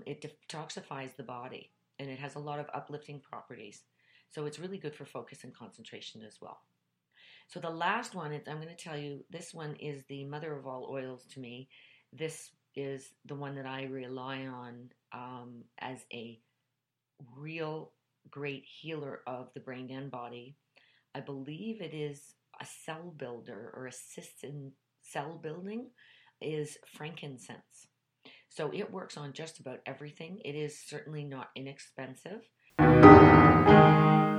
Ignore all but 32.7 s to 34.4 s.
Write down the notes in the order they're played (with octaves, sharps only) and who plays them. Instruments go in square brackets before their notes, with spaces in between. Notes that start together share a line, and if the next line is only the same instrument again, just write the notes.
[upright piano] D#2 B2
D#1 G#1 E2 D3 G4 D#6
D#3 G#3 D#4 G#4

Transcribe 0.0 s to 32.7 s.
it detoxifies the body and it has a lot of uplifting properties. So it's really good for focus and concentration as well. So the last one, is, I'm going to tell you, this one is the mother of all oils to me. This is the one that I rely on um, as a real great healer of the brain and body. I believe it is a cell builder or assists in cell building is frankincense. So it works on just about everything. It is certainly not inexpensive,